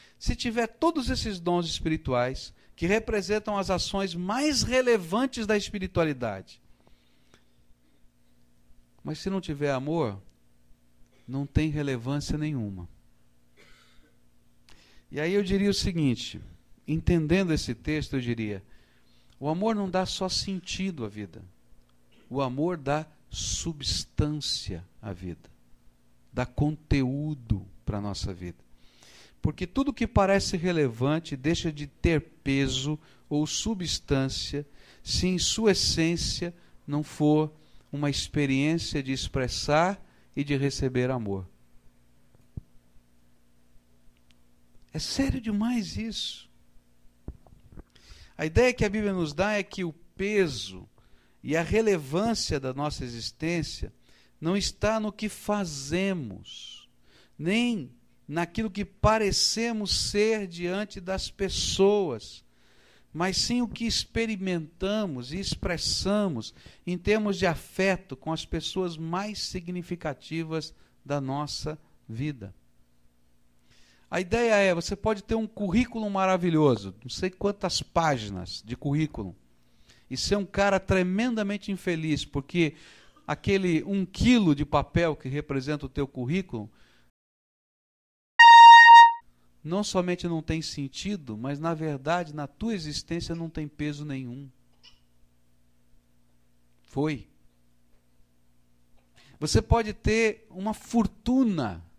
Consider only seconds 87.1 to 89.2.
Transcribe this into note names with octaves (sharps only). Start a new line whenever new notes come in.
A#5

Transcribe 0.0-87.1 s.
se tiver todos esses dons espirituais, que representam as ações mais relevantes da espiritualidade, mas se não tiver amor, não tem relevância nenhuma. E aí eu diria o seguinte, entendendo esse texto, eu diria: o amor não dá só sentido à vida, o amor dá substância à vida, dá conteúdo para a nossa vida. Porque tudo que parece relevante deixa de ter peso ou substância se em sua essência não for uma experiência de expressar e de receber amor. É sério demais isso. A ideia que a Bíblia nos dá é que o peso e a relevância da nossa existência não está no que fazemos, nem naquilo que parecemos ser diante das pessoas, mas sim o que experimentamos e expressamos em termos de afeto com as pessoas mais significativas da nossa vida. A ideia é, você pode ter um currículo maravilhoso, não sei quantas páginas de currículo, e ser um cara tremendamente infeliz, porque aquele um quilo de papel que representa o teu currículo